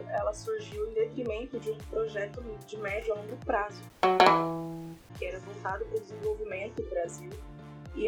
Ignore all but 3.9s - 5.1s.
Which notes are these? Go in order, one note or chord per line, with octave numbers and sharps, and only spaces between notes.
F#3
F#3
E3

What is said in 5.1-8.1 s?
que era voltado para o desenvolvimento do Brasil e